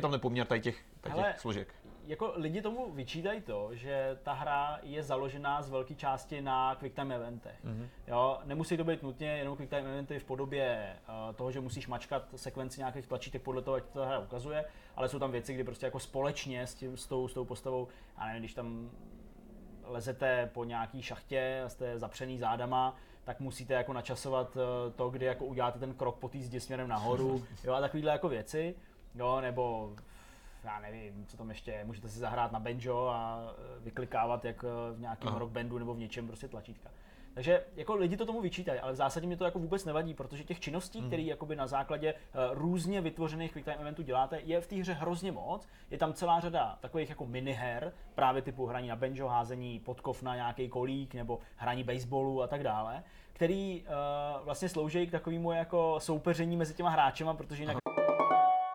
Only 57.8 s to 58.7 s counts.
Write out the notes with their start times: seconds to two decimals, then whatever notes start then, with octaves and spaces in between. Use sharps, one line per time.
57.86 D6
57.97 D5
58.08 D6
58.19 C#6
58.31 F#5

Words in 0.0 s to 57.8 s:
tam ten poměr tady těch, tady Hele, těch složek? jako lidi tomu vyčítají to, že ta hra je založená z velké části na quicktime eventech. Mm-hmm. Jo, nemusí to být nutně jenom quicktime eventy v podobě uh, toho, že musíš mačkat sekvenci nějakých tlačítek podle toho, jak to ta hra ukazuje, ale jsou tam věci, kdy prostě jako společně s, tím, s, tou, s tou postavou, já nevím, když tam lezete po nějaký šachtě, jste zapřený zádama, tak musíte jako načasovat eh, to, kdy jako uděláte ten krok po té zdi směrem nahoru, jo, a takovýhle jako věci, jo, nebo já nevím, co tam ještě je, můžete si zahrát na banjo a eh, vyklikávat jak eh, v nějakém rock bandu nebo v něčem prostě tlačítka. Takže jako lidi to tomu vyčítají, ale v zásadě mi to jako vůbec nevadí, protože těch činností, které jakoby na základě uh, různě vytvořených quick time eventů děláte, je v té hře hrozně moc. Je tam celá řada takových jako miniher, právě typu hraní na banjo, házení podkov na nějaký kolík nebo hraní baseballu a tak dále, který uh, vlastně slouží k takovému jako soupeření mezi těma hráčema, protože jinak Aha.